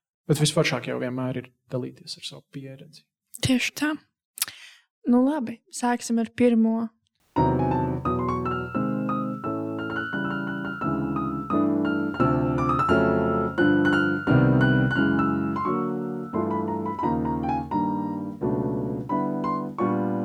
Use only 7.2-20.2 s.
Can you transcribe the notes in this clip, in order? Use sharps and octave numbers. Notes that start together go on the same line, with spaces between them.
E2 C3 D#3 F#3 A#5
G#5
A5
E2 B2 F#3 D#6
C6
C#6
E6
F6
C3 D#3 G#3 C4 E6
D#6
A2 E3 A3 C#4 E6
F6
F6
F#6
C#3 E3 G3 F#6
E6
F6
F#6
F6
D2 C#3 E3 G#3 E6
D#6
G2 E3 A3 D4 D#6
F6
F6
D2 C3 F3 E6
D6
D#6
E6
F2 C#3 F#3 A3 C#4 F6
G2 D3 F3 F#6
F#6
F6
C2 C3 D#3 G3 B3 F6
F#6
F#6
F#2 C#3 E3 G#3 F6
E6
C6
D3 F#3 A#3 C#6
G2 E3 A3 D4 F4 C6
B5
A#5
B5
B5
D#2 C#3 F3 A#3 D#4 A#5
A#5
G5
G#5
G2 D#3 G3 A#3 D4 A#5
C#2 B2 F#3 A3 D4
D3 G3 B3 E4 B5
C6
A#2 G3 B3 D4 F4 C#6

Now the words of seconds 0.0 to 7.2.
Bet visforšāk jau vienmēr ir dalīties ar savu pieredzi. Tieši tā. Nu, labi, sāksim ar pirmo